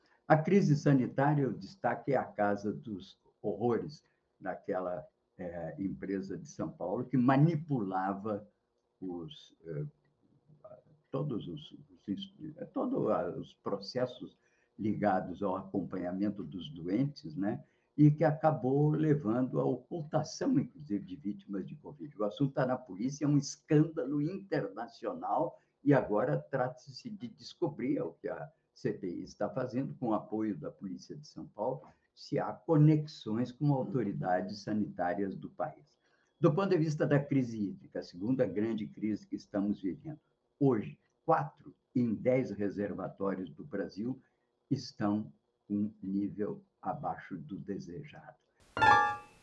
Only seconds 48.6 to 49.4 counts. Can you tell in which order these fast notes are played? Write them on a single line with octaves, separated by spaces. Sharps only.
F6 A5 G#5 D6